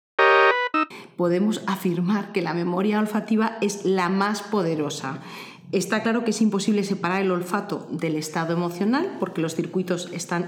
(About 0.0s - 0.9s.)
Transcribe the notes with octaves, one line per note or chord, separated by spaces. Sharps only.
G4 A#4 C#5 D#5
B4
D#4 E6